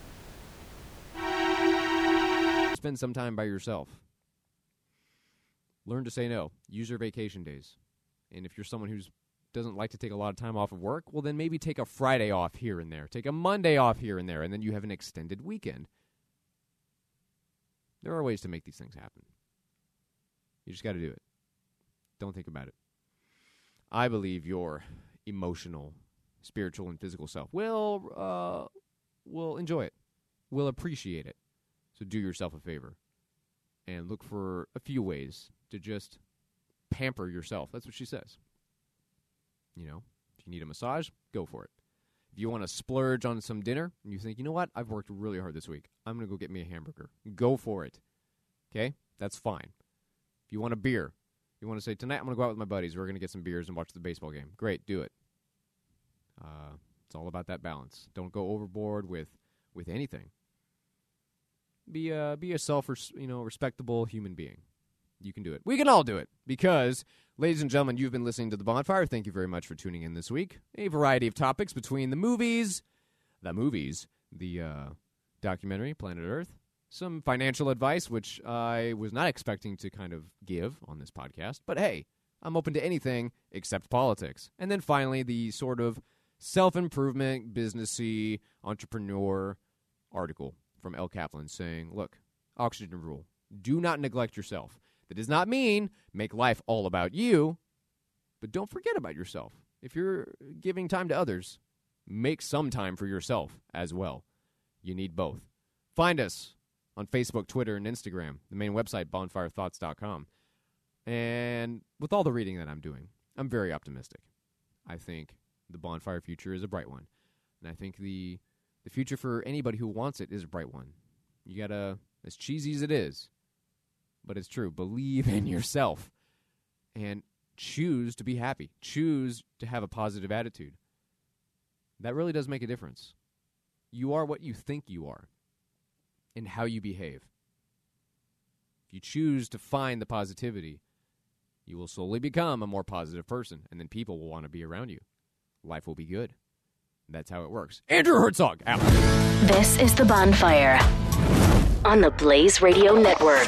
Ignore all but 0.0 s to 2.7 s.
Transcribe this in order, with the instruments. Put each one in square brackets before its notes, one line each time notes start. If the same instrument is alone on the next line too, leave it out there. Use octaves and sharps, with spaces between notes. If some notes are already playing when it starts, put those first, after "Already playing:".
[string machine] E4 F#4 G5 A#5